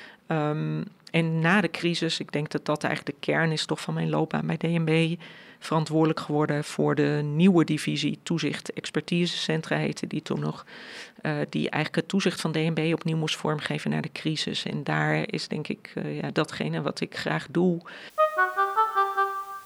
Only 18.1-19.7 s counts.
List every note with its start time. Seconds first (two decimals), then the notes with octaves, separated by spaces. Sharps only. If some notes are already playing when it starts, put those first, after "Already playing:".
18.19 D#5
18.38 F#4
18.58 G4
18.76 A4
18.96 G4
19.17 G4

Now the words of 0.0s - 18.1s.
Um, en na de crisis, ik denk dat dat eigenlijk de kern is toch van mijn loopbaan bij DNB, verantwoordelijk geworden voor de nieuwe divisie Toezicht Expertisecentra heette die toen nog. Uh, die eigenlijk het toezicht van DNB opnieuw moest vormgeven na de crisis. En daar is denk ik uh, ja, datgene wat ik graag doe,